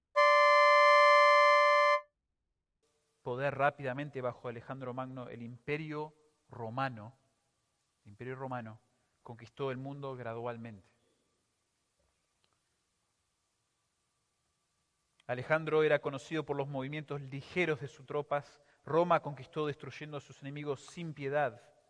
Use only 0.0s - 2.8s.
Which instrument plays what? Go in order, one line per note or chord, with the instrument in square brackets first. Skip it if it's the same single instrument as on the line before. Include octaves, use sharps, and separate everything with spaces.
[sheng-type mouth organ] D5 C6